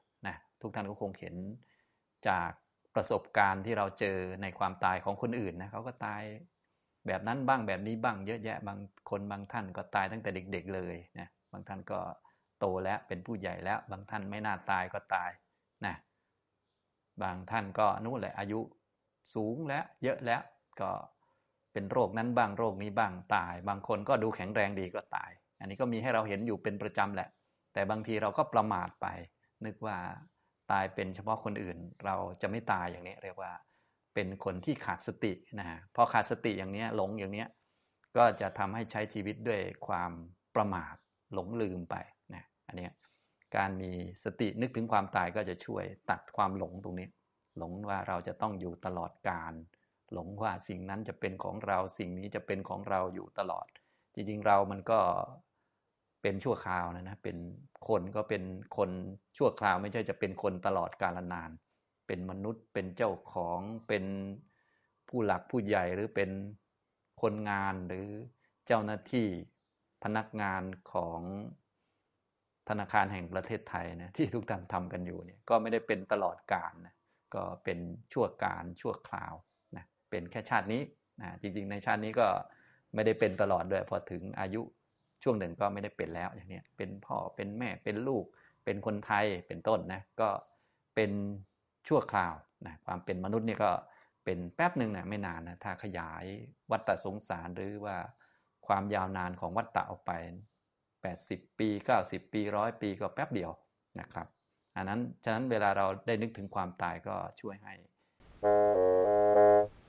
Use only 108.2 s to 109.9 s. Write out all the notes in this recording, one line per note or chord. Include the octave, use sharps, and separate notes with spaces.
G#2
F#2
G#2
G#2